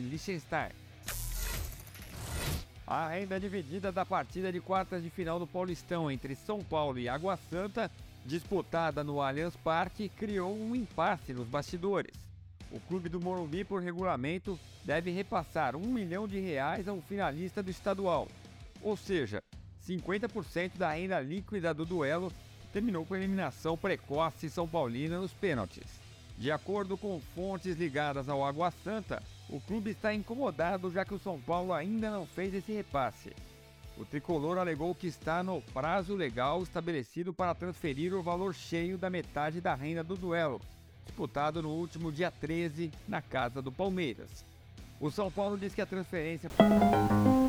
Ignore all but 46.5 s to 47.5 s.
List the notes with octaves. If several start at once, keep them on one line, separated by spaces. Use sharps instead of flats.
G#3 E5
E5
G2 F5
G#2 G5
G#2
C4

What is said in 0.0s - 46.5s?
Liechtenstein. A renda dividida da partida de quartas de final do Paulistão entre São Paulo e Água Santa disputada no Allianz Parque, criou um impasse nos bastidores. O clube do Morumbi, por regulamento, deve repassar um milhão de reais ao finalista do estadual, ou seja, 50% da renda líquida do duelo terminou com eliminação precoce São Paulina nos pênaltis. De acordo com fontes ligadas ao Água Santa, o clube está incomodado já que o São Paulo ainda não fez esse repasse. O tricolor alegou que está no prazo legal estabelecido para transferir o valor cheio da metade da renda do duelo, disputado no último dia 13 na casa do Palmeiras. O São Paulo diz que a transferência